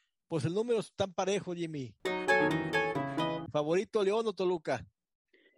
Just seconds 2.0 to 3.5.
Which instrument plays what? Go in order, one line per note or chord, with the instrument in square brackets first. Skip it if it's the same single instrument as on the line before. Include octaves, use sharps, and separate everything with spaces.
[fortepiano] F#3 [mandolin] D#4
[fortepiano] F#3 [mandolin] A4 C#5 G#5
[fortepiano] D#3
[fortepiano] E3 [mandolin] D#4
[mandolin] A4 C#5 G#5
[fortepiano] C#3 [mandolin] E4
[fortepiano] E3 [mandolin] B4 D#5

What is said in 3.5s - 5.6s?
¿Favorito León o Toluca?